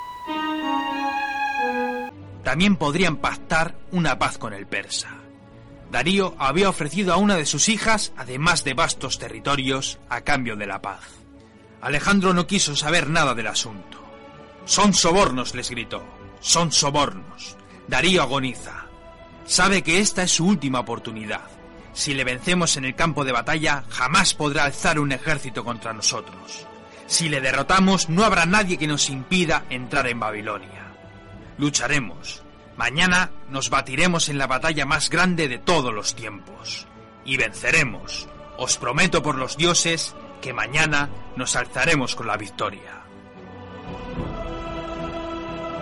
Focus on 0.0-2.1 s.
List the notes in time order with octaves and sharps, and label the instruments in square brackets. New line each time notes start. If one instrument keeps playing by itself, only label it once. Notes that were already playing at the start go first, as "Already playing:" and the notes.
Already playing: [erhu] B5
[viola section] D#4 [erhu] A#5
[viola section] C#4 [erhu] A#5
[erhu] G#5
[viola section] B3